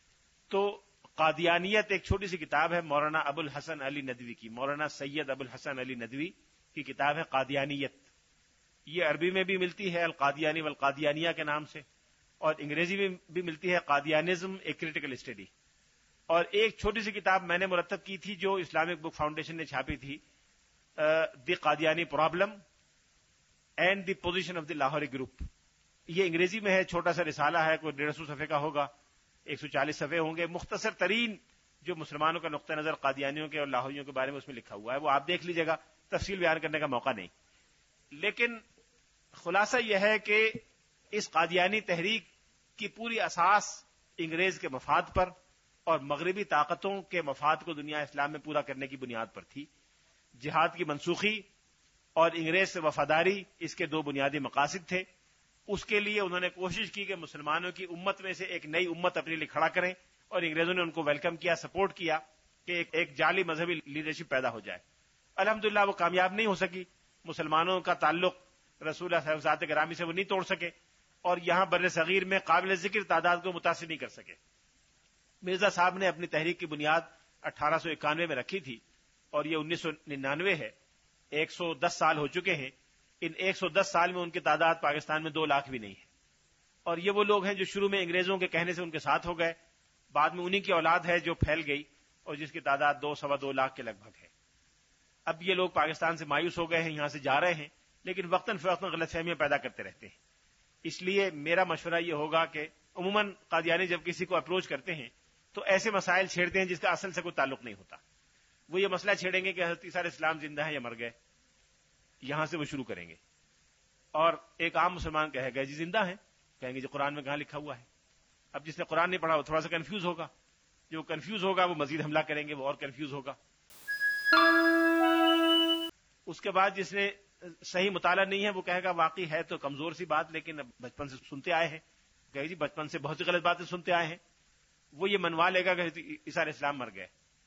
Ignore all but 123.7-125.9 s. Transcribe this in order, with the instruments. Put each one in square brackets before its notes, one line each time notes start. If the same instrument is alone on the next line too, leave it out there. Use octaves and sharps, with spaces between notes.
[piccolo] G#6
[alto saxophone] E4 [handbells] D6 F6
[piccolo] F#5
F#7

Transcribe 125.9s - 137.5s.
اس کے بعد جس نے صحیح مطالعہ نہیں ہے، وہ کہے گا واقعی ہے تو کمزور سی بات، لیکن بچپن سے سنتے آئے ہیں۔ کہ جی بچپن سے بہت سی غلط باتیں سنتے آئے ہیں۔ وہ یہ منوا لے گا کہ اسار اسلام مر گئے۔